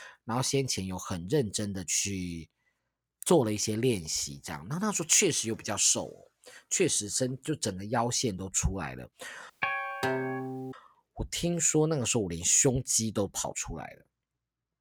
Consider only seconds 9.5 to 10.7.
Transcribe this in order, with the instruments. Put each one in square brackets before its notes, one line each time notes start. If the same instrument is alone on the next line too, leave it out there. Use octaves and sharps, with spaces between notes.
[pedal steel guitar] C#5 G5 G#5
[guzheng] C3